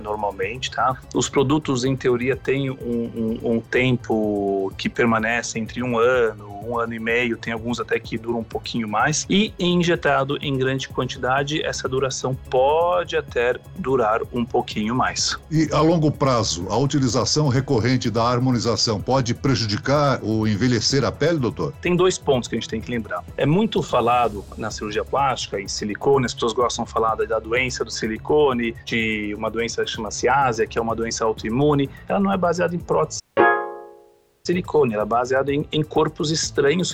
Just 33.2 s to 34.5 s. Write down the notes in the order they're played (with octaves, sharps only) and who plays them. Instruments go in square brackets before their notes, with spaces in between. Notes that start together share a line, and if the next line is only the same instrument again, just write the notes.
[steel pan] F4 G#4 A#4 C#5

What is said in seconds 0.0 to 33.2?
normalmente, tá? Os produtos, em teoria, têm um, um, um tempo que permanece entre um ano, um ano e meio, tem alguns até que duram um pouquinho mais. E injetado em grande quantidade, essa duração pode até durar um pouquinho mais. E a longo prazo, a utilização recorrente da harmonização pode prejudicar ou envelhecer a pele, doutor? Tem dois pontos que a gente tem que lembrar. É muito falado na cirurgia plástica e silicone, as pessoas gostam de falar da doença do silicone, de uma doença que chama-se ásia, que é uma doença autoimune. Ela não é baseada em prótese